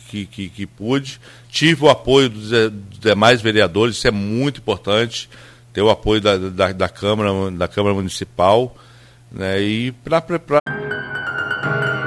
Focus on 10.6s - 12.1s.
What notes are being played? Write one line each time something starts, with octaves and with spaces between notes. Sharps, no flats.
C#2 B2 G#3 G6
F#6
F#6
F6
F6
F#6
C2 C3 D#3 G#3 F6
F#6
F6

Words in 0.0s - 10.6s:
que, que, que, pude. Tive o apoio dos, demais vereadores, isso é muito importante, ter o apoio da, da, da Câmara, da Câmara Municipal. Né, e para